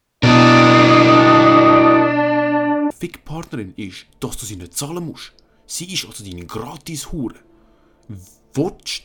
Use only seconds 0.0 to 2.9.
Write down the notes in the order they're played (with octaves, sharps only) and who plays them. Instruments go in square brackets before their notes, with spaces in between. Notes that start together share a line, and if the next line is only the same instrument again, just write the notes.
[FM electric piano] B2 [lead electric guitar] D4 [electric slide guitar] E4 F#4 A#4 [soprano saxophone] D#5